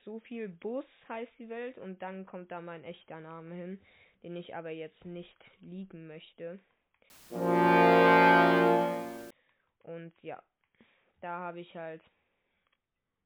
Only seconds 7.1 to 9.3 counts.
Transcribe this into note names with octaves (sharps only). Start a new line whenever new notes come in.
F#2 A#2 F3